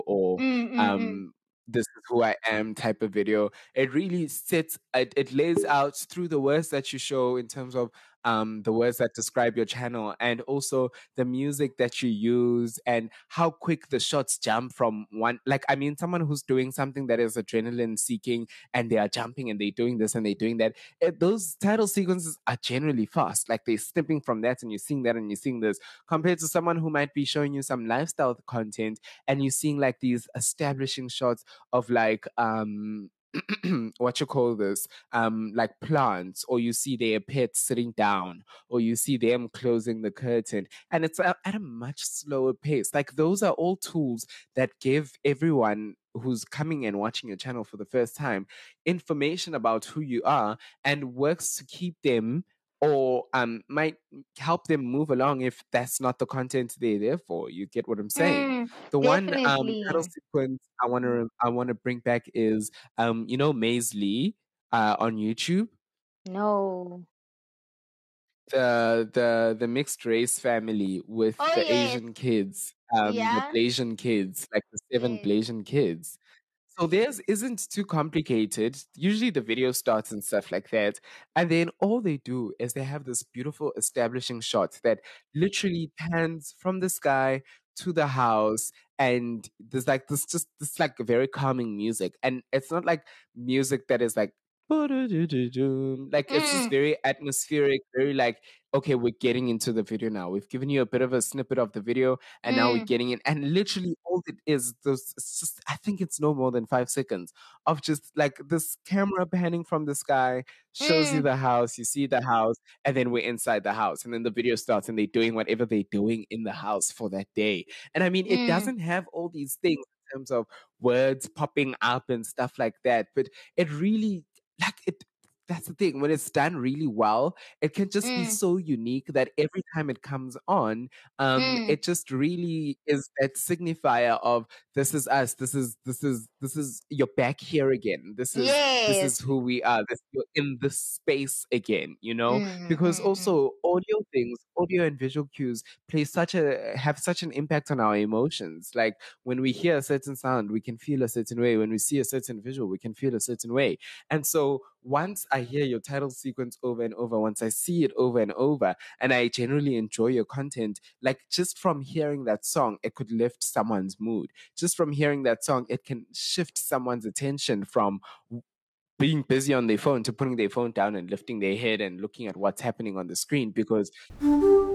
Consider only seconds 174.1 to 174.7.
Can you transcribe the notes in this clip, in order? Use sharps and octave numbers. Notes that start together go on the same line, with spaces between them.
D4
G4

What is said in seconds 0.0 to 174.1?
or Mm, mm, mm. um this is who I am type of video. It really sets it, it lays out through the words that you show in terms of um the words that describe your channel and also the music that you use and how quick the shots jump from one like I mean someone who's doing something that is adrenaline seeking and they are jumping and they're doing this and they're doing that. It, those title sequences are generally fast. Like they're snipping from that and you're seeing that and you're seeing this compared to someone who might be showing you some lifestyle content and you're seeing like these establishing shots of like um what you call this um like plants or you see their pets sitting down or you see them closing the curtain and it's at at a much slower pace. Like those are all tools that give everyone who's coming and watching your channel for the first time information about who you are and works to keep them or um might help them move along if that's not the content they're there for you get what i'm saying Mm, the one um definitely. title sequence I want to I want to bring back is um you know Mazelee uh on YouTube no. the the the mixed race family with Oh, the yes. Asian kids um Yeah. the Blasian kids like the seven Yes. Blasian kids so theirs isn't too complicated. Usually the video starts and stuff like that. And then all they do is they have this beautiful establishing shot that literally pans from the sky to the house. And there's like this just this like very calming music. And it's not like music that is like like it's just Mm. very atmospheric very like okay we're getting into the video now we've given you a bit of a snippet of the video and now we're Mm. getting in and literally all it is those it's just i think it's no more than five seconds of just like this camera panning from the sky shows you Mm. the house you see the house and then we're inside the house and then the video starts and they're doing whatever they're doing in the house for that day and i mean it Mm. doesn't have all these things in terms of words popping up and stuff like that but it really like it that's the thing when it's done really well it can just be Mm. so unique that every time it comes on um Mm. it just really is that signifier of this is us this is this is this is you're back here again this is this is who we are this you're in this space again you know Mm, because mm, mm. also audio things audio and visual cues play such a have such an impact on our emotions like when we hear a certain sound we can feel a certain way when we see a certain visual we can feel a certain way and so once I hear your title sequence over and over, once I see it over and over, and I generally enjoy your content, like just from hearing that song, it could lift someone's mood. Just from hearing that song, it can shift someone's attention from being busy on their phone to putting their phone down and lifting their head and looking at what's happening on the screen because